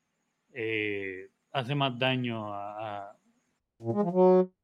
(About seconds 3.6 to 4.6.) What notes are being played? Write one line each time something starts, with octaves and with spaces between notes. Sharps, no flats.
A#2
G#3
F3
F#3